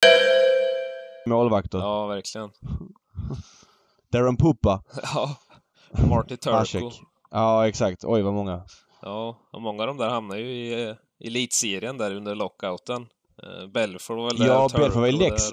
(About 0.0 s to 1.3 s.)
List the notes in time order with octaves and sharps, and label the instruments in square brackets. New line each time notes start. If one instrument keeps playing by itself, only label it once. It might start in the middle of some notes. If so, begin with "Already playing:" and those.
[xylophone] B4 C5 E5 G6 G#6 D7